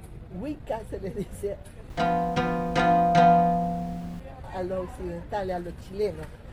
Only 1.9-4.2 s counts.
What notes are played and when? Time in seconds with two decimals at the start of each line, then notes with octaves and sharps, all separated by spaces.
1.97 F3 B3 F4
2.36 F3 B3 F4
2.75 F3 B3 F4
3.15 F3 B3 F4